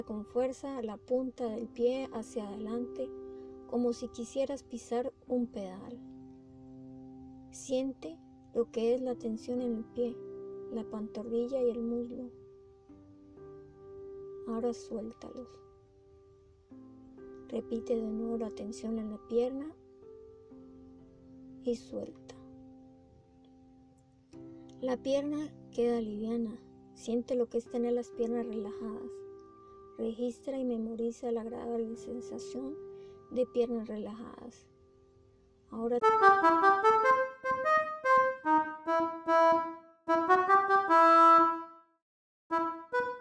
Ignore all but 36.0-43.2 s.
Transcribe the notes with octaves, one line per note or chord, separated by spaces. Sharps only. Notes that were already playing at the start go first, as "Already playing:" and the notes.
A4
G4
E4
G4
A4
C5
C5
D#5
C5
D#4
E4
E4
E4
F#4
G4
G4
E4
E4
B4